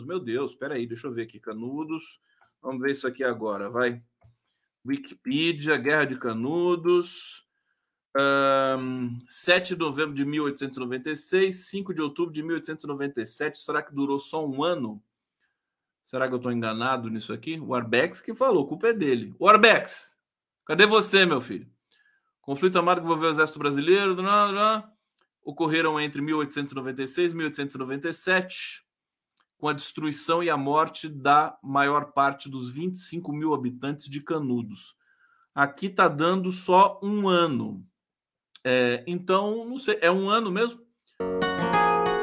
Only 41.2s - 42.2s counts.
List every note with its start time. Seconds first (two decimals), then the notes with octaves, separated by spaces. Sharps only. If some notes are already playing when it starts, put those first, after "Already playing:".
Already playing: F#2 A#3
41.42 F#4 F#5
41.58 F3 A#3
41.73 G#4 G#5
42.06 F#4 F#5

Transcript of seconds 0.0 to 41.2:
Meu Deus, espera aí, deixa eu ver aqui. Canudos, vamos ver isso aqui agora, vai. Wikipedia, Guerra de Canudos, um, 7 de novembro de 1896, 5 de outubro de 1897. Será que durou só um ano? Será que eu estou enganado nisso aqui? O Arbex que falou, culpa é dele. O Arbex, cadê você, meu filho? Conflito armado que envolveu o exército brasileiro não, não, ocorreram entre 1896 e 1897, com a destruição e a morte da maior parte dos 25 mil habitantes de Canudos. Aqui está dando só um ano. É, então, não sei, é um ano mesmo?